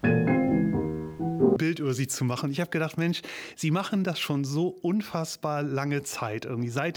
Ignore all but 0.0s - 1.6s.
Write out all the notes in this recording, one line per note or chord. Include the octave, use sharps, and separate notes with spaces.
E1 A#2 A4 G#6 A6 D#7
G#1 C4 F4 G5 G#6 C7
C#2 G#2 E3
D#2
E3 F#5
C3 F#3 G#3 A#3 C4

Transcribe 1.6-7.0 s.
Bild über Sie zu machen. Ich habe gedacht, Mensch, Sie machen das schon so unfassbar lange Zeit. Irgendwie seit